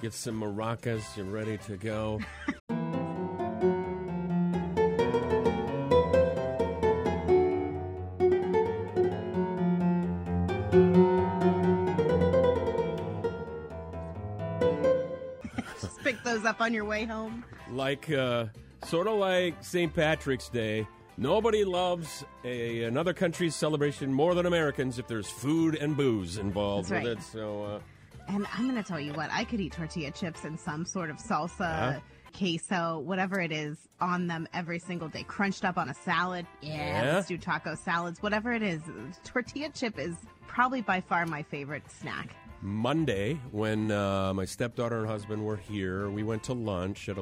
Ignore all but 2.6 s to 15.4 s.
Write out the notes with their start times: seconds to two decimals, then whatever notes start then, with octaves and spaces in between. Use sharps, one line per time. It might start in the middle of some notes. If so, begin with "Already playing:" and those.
2.69 E3 A#3
2.93 G2 C4
3.16 F#3
3.38 A2 F4
3.61 F#3 F#4
3.84 D#2
4.08 F3
4.30 F3
4.53 D#2 G#4
4.76 D#2 A4
4.99 B2 A#4
5.14 A#4
5.22 E2
5.30 A4
5.44 D2 A#4
5.67 C#3
5.91 E2 B4
6.13 E2 C5
6.36 C3 C5
6.59 E2 A#4
6.83 B2 A4
7.05 E2 G#4
7.28 D3 F#4
7.51 G2
7.75 F#2
7.97 F#2
8.20 G2 F#4
8.32 G4
8.42 F#3 G#4
8.54 A4
8.65 G#2 A#4
8.88 G#2
8.96 F#4
9.04 G4
9.12 A2 G#4
9.34 F#3
9.57 F3
9.80 F3
10.03 F2
10.26 F2
10.48 G#2 G4
10.72 F3 F#4
10.94 F#3
11.18 G2
11.41 F#3 F4
11.63 F#3 G4
11.87 D#3 G#4
11.98 A#4
12.09 F2 B4
12.21 B4
12.33 C3 C5
12.43 B4
12.55 D2 A#4
12.67 A#4
12.78 E3 A#4
13.01 G#2
13.24 D#2 A#4
13.47 D#2
13.70 E2
13.93 E2
14.15 G#2
14.39 E3
14.61 D3 B4
14.84 C5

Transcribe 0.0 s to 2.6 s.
Get some maracas. You're ready to go.